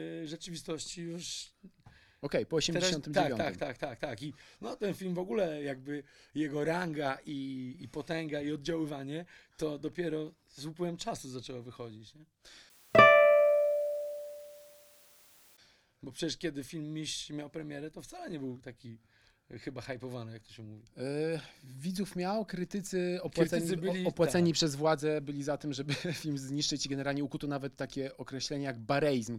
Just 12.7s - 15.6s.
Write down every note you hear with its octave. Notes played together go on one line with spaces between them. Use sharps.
D5 E5